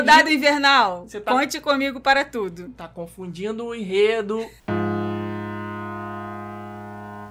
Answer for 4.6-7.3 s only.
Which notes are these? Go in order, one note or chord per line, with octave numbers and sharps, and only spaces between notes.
G#2 F3 F4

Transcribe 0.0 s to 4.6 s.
Soldado Invernal, tá- conte comigo para tudo. Tá confundindo o enredo,